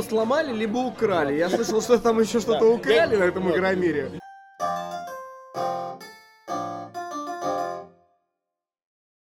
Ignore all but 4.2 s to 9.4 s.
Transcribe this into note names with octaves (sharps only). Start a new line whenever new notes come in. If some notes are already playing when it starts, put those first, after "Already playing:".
Already playing: G5
F2 F3 C4 D5
A5
F5
C5
C2 C3 F3 A3 C4
A4
A2 F3 D4
F4
D4
F4
F2 C3 F3 D4
F4